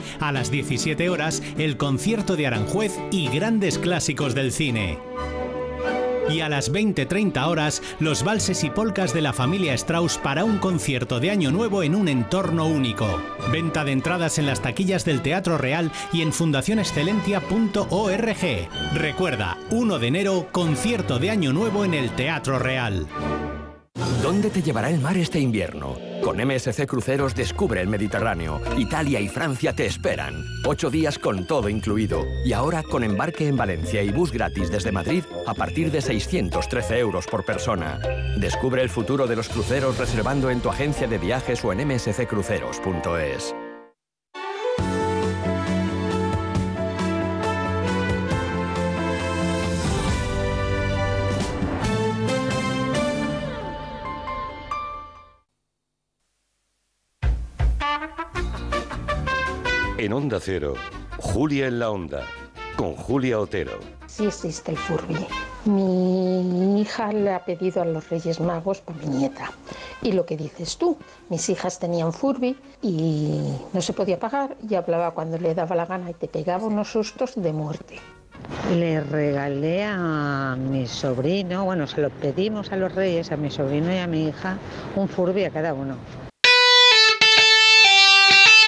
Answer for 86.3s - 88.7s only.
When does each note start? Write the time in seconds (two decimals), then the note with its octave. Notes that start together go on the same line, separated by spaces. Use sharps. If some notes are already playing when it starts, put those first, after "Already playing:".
86.45 B4
86.91 A4
87.22 A4
87.38 A4
87.84 G4
88.31 G4
88.46 A4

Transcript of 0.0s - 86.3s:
A las 17 horas, el concierto de Aranjuez y grandes clásicos del cine. Y a las 20-30 horas, los valses y polcas de la familia Strauss para un concierto de Año Nuevo en un entorno único. Venta de entradas en las taquillas del Teatro Real y en fundacionexcelentia.org. Recuerda, 1 de enero, concierto de Año Nuevo en el Teatro Real. ¿Dónde te llevará el mar este invierno? Con MSC Cruceros descubre el Mediterráneo. Italia y Francia te esperan. Ocho días con todo incluido. Y ahora con embarque en Valencia y bus gratis desde Madrid a partir de 613 euros por persona. Descubre el futuro de los cruceros reservando en tu agencia de viajes o en msccruceros.es. En Onda Cero, Julia en la Onda, con Julia Otero. Sí existe el Furby. Mi hija le ha pedido a los Reyes Magos para mi nieta. Y lo que dices tú, mis hijas tenían Furby y no se podía pagar y hablaba cuando le daba la gana y te pegaba unos sustos de muerte. Le regalé a mi sobrino, bueno, se lo pedimos a los reyes, a mi sobrino y a mi hija, un Furby a cada uno.